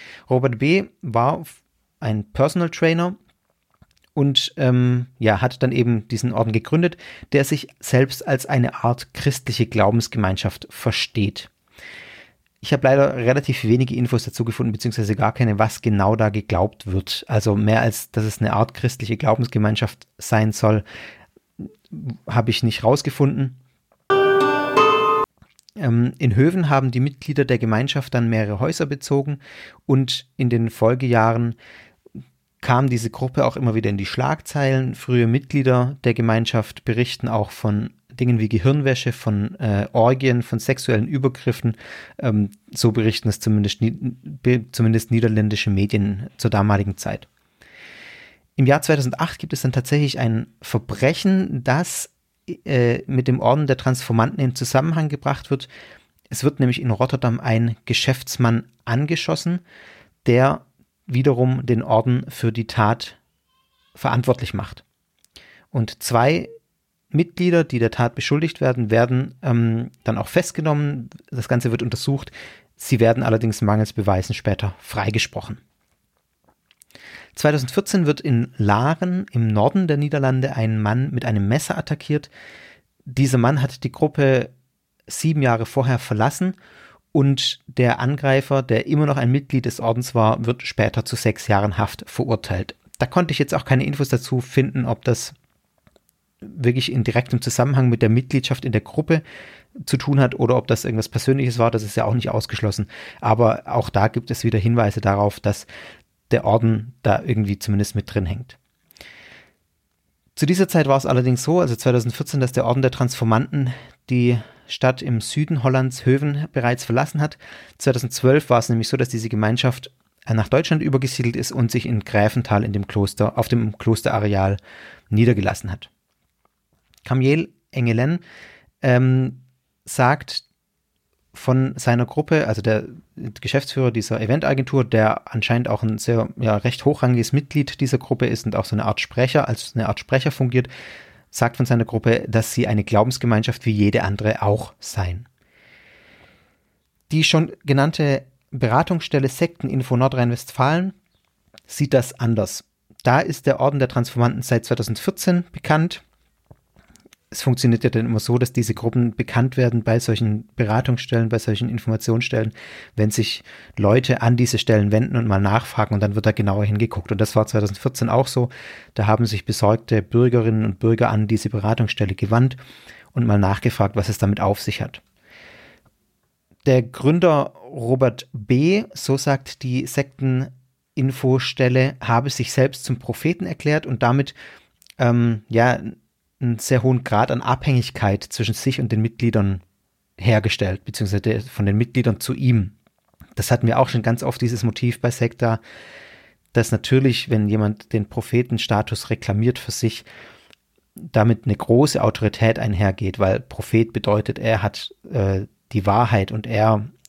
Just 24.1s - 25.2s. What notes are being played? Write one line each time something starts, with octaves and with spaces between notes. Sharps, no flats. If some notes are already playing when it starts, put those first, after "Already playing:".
Already playing: G4 D6 F#6 G6
D4
A4 C6 D#6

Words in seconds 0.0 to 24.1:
Robert B. war ein Personal Trainer und ähm, ja, hat dann eben diesen Orden gegründet, der sich selbst als eine Art christliche Glaubensgemeinschaft versteht. Ich habe leider relativ wenige Infos dazu gefunden, beziehungsweise gar keine, was genau da geglaubt wird. Also mehr als, dass es eine Art christliche Glaubensgemeinschaft sein soll, habe ich nicht rausgefunden.